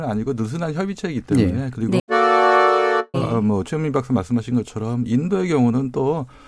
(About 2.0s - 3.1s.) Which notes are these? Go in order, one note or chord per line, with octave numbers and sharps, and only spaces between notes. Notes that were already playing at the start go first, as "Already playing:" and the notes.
A#3 F#4 A4 D5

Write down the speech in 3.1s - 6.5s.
어, 뭐 최영민 박사 말씀하신 것처럼 인도의 경우는 또